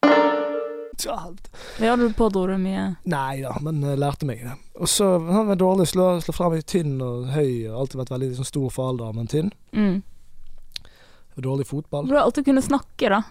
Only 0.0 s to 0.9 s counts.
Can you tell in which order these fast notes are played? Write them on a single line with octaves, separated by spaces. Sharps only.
D4 A#4 A4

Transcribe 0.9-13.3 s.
Ja, du pådro deg mye. Nei da, men jeg lærte meg det. Og så han var dårlig, slå, slå fra meg tynn og høy, og alltid vært veldig sånn, stor for alderen, men tynn. Mm. Dårlig fotball. Du har alltid kunnet snakke, da.